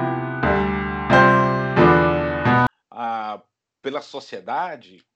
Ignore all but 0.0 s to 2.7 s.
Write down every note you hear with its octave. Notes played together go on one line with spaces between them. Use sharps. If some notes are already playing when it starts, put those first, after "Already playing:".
Already playing: C3 F3 B3 E4 G4
D2 D3 G3
C3 G3 C4 F4 C5
E2 D3 F3 B3 D4
B2 B3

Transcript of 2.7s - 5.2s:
ah, pela sociedade?